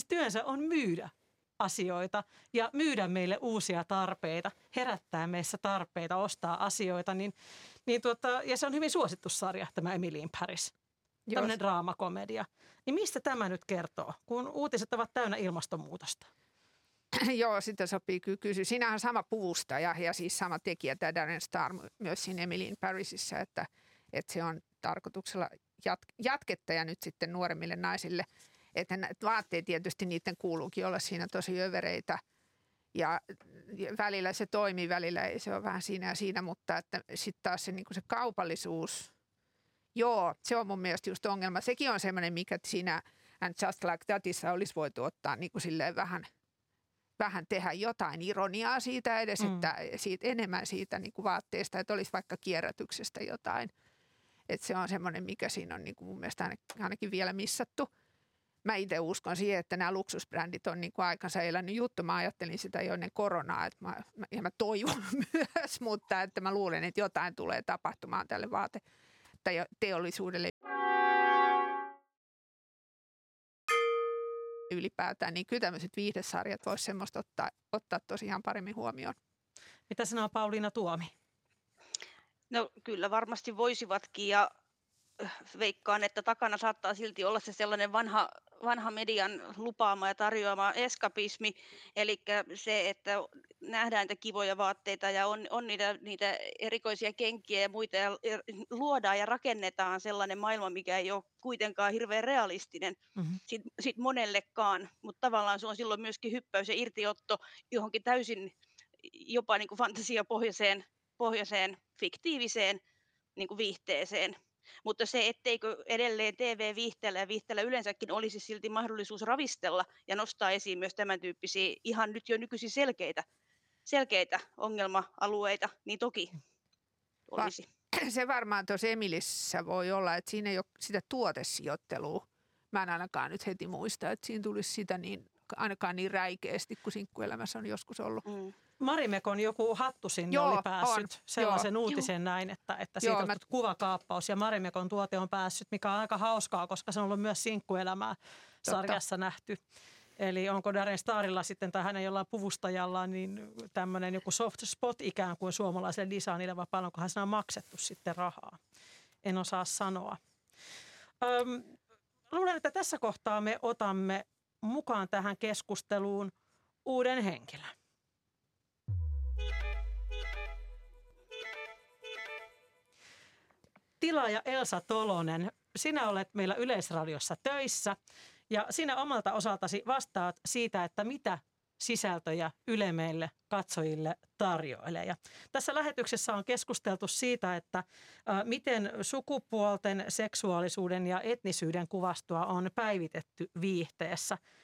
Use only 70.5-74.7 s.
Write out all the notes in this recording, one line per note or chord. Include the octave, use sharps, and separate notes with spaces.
B3 C#4 F#4 G4
A#4 D#6 A6 C7 D7 D#7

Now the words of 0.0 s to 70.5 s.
työnsä on myydä asioita ja myydä meille uusia tarpeita, herättää meissä tarpeita, ostaa asioita. Niin, niin tuota, ja se on hyvin suosittu sarja, tämä Emily Paris tämmöinen draamakomedia. Niin mistä tämä nyt kertoo, kun uutiset ovat täynnä ilmastonmuutosta? Joo, sitä sopii kyllä kysyä. Siinähän on sama puvustaja ja siis sama tekijä, tämä Darren Star myös siinä Emily Parisissa, että, että se on tarkoituksella jat- jatketta ja nyt sitten nuoremmille naisille. Että vaatteet tietysti niiden kuuluukin olla siinä tosi övereitä ja välillä se toimii, välillä ei se ole vähän siinä ja siinä, mutta että sitten taas se, niin se kaupallisuus– Joo, se on mun mielestä just ongelma. Sekin on semmoinen, mikä siinä And Just Like Thatissa olisi voitu ottaa niin kuin silleen vähän, vähän tehdä jotain ironiaa siitä edes, mm. että siitä, enemmän siitä niin kuin vaatteesta, että olisi vaikka kierrätyksestä jotain. Että se on semmoinen, mikä siinä on niin kuin mun mielestä ainakin vielä missattu. Mä itse uskon siihen, että nämä luksusbrändit on niin kuin aikansa elänyt juttu. Mä ajattelin sitä jo ennen koronaa, että mä, ja mä toivon myös, mutta että mä luulen, että jotain tulee tapahtumaan tälle vaate tai teollisuudelle